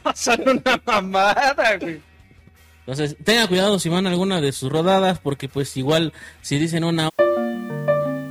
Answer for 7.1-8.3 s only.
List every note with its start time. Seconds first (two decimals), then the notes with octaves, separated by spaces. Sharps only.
7.19 F4 D5
7.36 A#3
7.53 G3
7.70 D3
7.87 D3 D5
8.05 C4